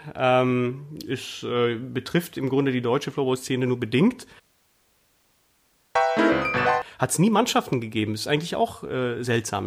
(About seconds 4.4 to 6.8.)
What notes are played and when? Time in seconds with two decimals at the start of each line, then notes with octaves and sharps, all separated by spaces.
5.95 B4 E5 G5 A#5 C#6
6.17 A3 C4 D#4 E4 G#4 A#4
6.29 C#2 B4 C5 D5
6.42 D#6 D7
6.54 G1 B2 B4 A6 E7
6.65 B4 D#5 F#5 G5 A5 C6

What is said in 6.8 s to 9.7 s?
Hat es nie Mannschaften gegeben. Ist eigentlich auch äh, seltsam.